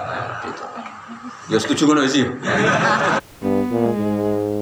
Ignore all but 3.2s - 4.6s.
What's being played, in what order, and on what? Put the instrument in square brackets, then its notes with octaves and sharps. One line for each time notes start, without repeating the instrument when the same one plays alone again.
[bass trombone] G2 [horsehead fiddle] B3
[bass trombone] A#2
[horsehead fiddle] G#3
[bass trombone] G#2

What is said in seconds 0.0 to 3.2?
ditolak. Ya setuju ngono sih.